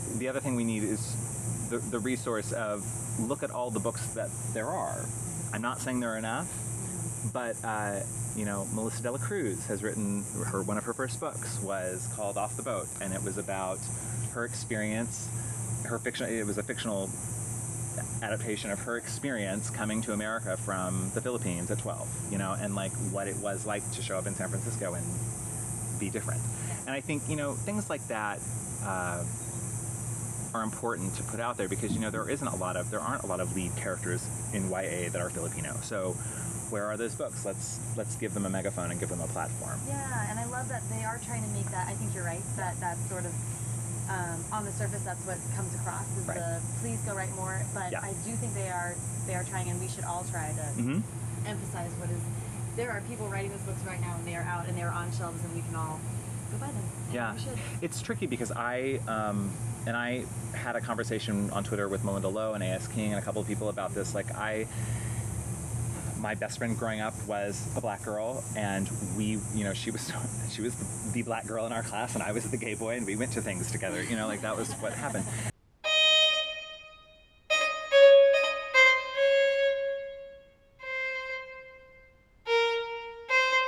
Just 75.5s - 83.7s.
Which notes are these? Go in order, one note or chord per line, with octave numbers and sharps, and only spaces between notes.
D#5
D#5
C#5
D#5
C5
C#5
C5
A#4
C5